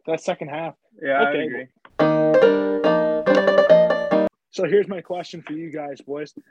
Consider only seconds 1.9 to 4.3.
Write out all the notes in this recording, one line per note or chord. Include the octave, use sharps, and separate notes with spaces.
D#3 A#3 D#4
C5
G3 D4 A#4
F3 A#3 D#4
G3 D4 C5
D5
D5
D5
F3 A#3 D#5
D5
G3 A#3 D#4